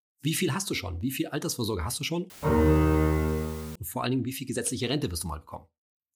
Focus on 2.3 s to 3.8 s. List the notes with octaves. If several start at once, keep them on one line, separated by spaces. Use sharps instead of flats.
D#2 D#3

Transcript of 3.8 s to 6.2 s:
Und vor allen Dingen, wie viel gesetzliche Rente wirst du mal bekommen?